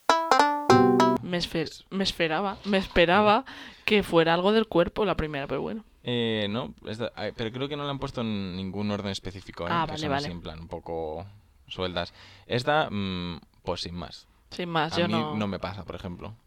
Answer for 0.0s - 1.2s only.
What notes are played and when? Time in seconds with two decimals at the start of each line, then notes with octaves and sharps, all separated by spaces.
0.09 E4
0.31 C4
0.39 D4
0.69 C3 G3 B3 C4 F#4
1.00 E4